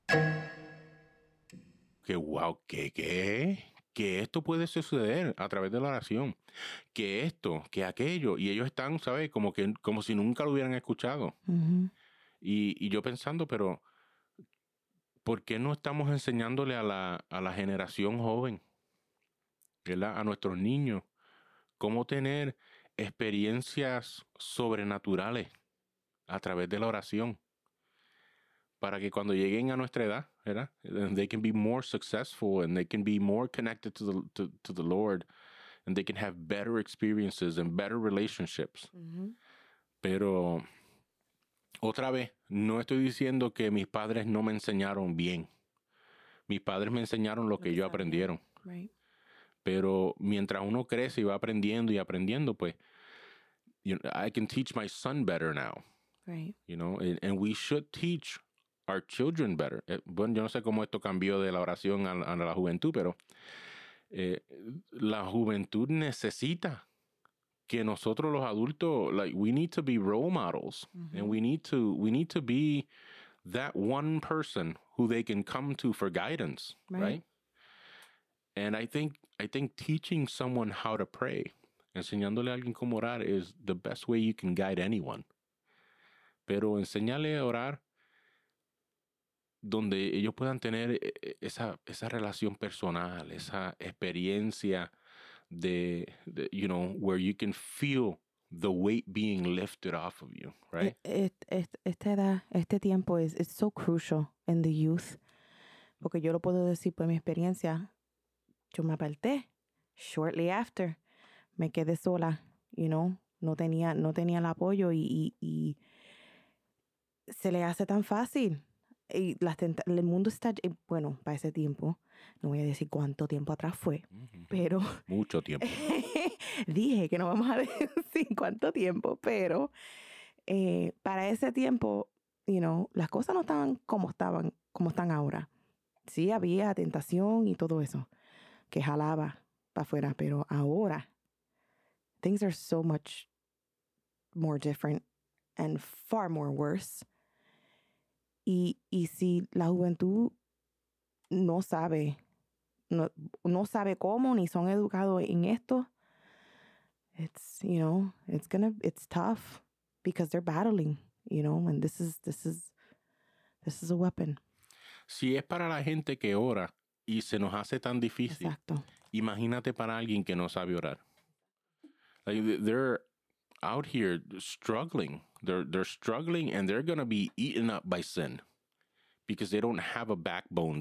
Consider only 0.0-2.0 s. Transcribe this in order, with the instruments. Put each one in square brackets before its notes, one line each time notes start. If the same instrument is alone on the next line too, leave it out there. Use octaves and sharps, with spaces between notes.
[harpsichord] D#3 C#5 E5 F#5 G#5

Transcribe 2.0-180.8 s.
que, wow, ¿qué, qué? Que esto puede suceder a través de la oración. Que esto, que aquello. Y ellos están, ¿sabes? Como, que, como si nunca lo hubieran escuchado. Y, y yo pensando, pero ¿por qué no estamos enseñándole a la, a la generación joven, ¿verdad? a nuestros niños, cómo tener experiencias sobrenaturales a través de la oración? Para que cuando lleguen a nuestra edad, ¿verdad? They can be more successful and they can be more connected to the, to, to the Lord and they can have better experiences and better relationships. Mhm. Pero otra vez, no estoy diciendo que mis padres no me enseñaron bien. Mis padres me enseñaron lo que ellos aprendieron. Right. Pero mientras uno crece y va aprendiendo y aprendiendo, pues, you know, I can teach my son better now. Right. You know, and, and we should teach our children better. Eh, bueno, yo no sé cómo esto cambió de la oración a, a la juventud, pero eh, la juventud necesita que nosotros los adultos, like, we need to be role models, and we need to we need to be that one person who they can come to for guidance, Right. right? And I think I think teaching someone how to pray, enseñándole a alguien cómo orar is the best way you can guide anyone. Pero enseñarle a orar donde ellos puedan tener eh, eh, esa, esa relación personal, esa experiencia de, you know, where you can feel the weight being lifted off of you, right? E- esta edad, este tiempo es it's so crucial in the youth. Porque yo lo puedo decir por mi experiencia. Yo me aparté. Shortly after, me quedé sola, you know. No tenía, no tenía el apoyo y, y se le hace tan fácil. Y las tenta- el mundo está, bueno, para ese tiempo, no voy a decir cuánto tiempo atrás fue, pero Mucho tiempo. dije que no vamos a decir cuánto tiempo, pero eh, para ese tiempo, you know, las cosas no estaban como estaban, como están ahora. Sí había tentación y todo eso que jalaba para afuera, pero ahora things are so much more different and far more worse. Y, y si la juventud no sabe, no, no sabe cómo, ni son educados en esto, it's, you know, it's gonna, it's tough because they're battling, you know, and this is, this is, this is a weapon. Si es para la gente que ora y se nos hace tan difícil, Exacto. imagínate para alguien que no sabe orar. Like they're out here struggling. They're they're struggling and they're gonna be eaten up by sin because they don't have a backbone